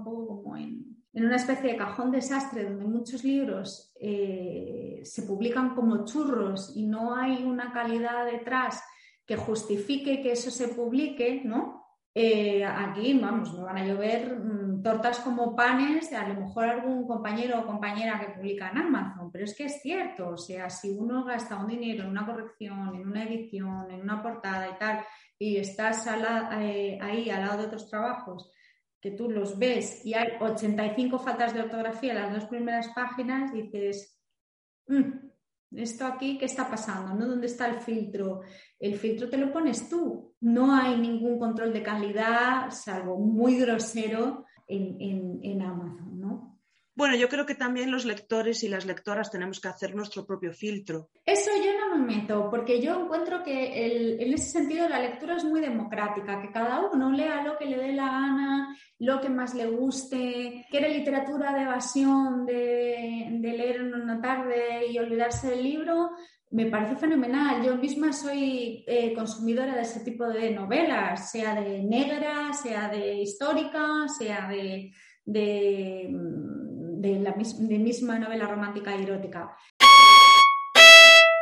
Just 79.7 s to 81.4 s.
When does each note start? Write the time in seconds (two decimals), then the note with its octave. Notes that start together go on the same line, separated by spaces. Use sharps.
79.81 C#6
80.75 E5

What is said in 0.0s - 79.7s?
poco como en, en una especie de cajón desastre donde muchos libros eh, se publican como churros y no hay una calidad detrás que justifique que eso se publique, ¿no? Eh, aquí, vamos, me van a llover mm, tortas como panes a lo mejor algún compañero o compañera que publica en Amazon, pero es que es cierto, o sea, si uno gasta un dinero en una corrección, en una edición, en una portada y tal, y estás eh, ahí al lado de otros trabajos que tú los ves y hay 85 faltas de ortografía en las dos primeras páginas, dices, mm, esto aquí, ¿qué está pasando? ¿No? ¿Dónde está el filtro? El filtro te lo pones tú. No hay ningún control de calidad, salvo muy grosero, en, en Amazon, ¿no? Bueno, yo creo que también los lectores y las lectoras tenemos que hacer nuestro propio filtro. Eso yo no me meto, porque yo encuentro que en ese sentido la lectura es muy democrática, que cada uno lea lo que le dé la gana, lo que más le guste, que era literatura de evasión, de, leer en una tarde y olvidarse del libro, me parece fenomenal. Yo misma soy eh, consumidora de ese tipo de novelas, sea de negra, sea de histórica, sea de de la misma novela romántica y erótica.